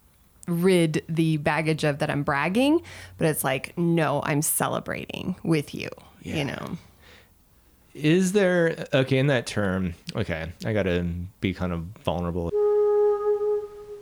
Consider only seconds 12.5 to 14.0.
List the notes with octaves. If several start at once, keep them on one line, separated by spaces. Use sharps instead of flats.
G#4